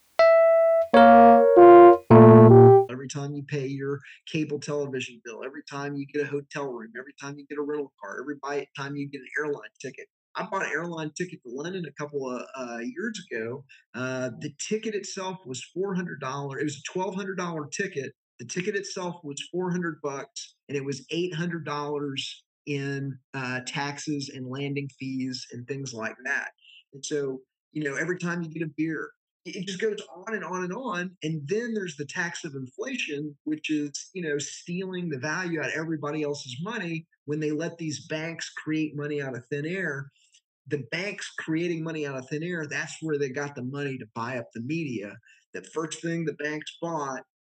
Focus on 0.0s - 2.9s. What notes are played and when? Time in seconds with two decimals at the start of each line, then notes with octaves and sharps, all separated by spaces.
0.19 E5
0.94 A#3 A#4 C#5
1.57 F4
2.11 A#2 A3
2.50 G4